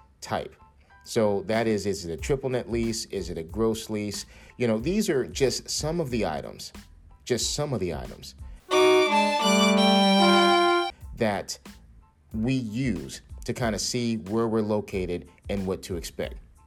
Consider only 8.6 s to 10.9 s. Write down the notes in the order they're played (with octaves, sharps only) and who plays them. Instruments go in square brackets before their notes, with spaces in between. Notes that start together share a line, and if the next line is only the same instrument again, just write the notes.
[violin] D#4 D6 [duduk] F#4
[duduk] G#3 [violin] D4 A5
[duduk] G3 [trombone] A3 [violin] D6 F#6
[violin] G5
[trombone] F4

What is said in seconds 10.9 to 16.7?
that we use to kind of see where we're located and what to expect.